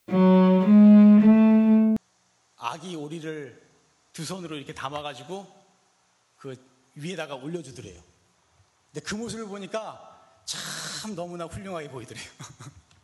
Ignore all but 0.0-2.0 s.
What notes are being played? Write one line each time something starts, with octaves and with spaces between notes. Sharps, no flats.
F#3
G#3
A3